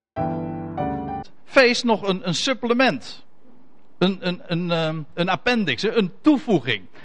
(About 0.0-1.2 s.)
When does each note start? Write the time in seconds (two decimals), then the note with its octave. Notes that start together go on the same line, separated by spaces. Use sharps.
0.16 G1 G2 E3 E5 G5
0.77 D2 C#3 G3 D5 F#5
1.08 G5